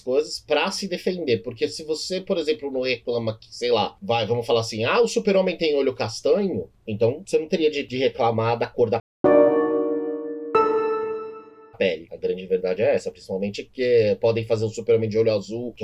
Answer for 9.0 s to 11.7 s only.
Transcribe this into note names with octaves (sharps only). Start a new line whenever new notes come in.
D4 D#4 F#4 A#4 D5
A4 E6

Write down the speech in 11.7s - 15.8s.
pele. A grande verdade é essa, principalmente que podem fazer o super-homem de olho azul, que